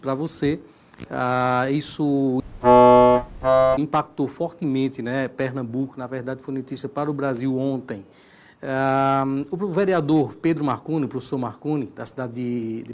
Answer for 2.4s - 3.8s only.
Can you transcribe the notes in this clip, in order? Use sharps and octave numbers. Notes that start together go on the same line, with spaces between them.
B2
C3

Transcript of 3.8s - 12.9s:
impactou fortemente, né? Pernambuco, na verdade, foi notícia para o Brasil ontem. Ah, o vereador Pedro Marconi, o professor Marconi, da cidade de, de